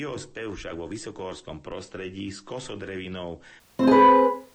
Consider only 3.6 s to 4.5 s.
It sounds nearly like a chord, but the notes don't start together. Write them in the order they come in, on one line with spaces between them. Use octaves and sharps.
C4 C5 G#4 B4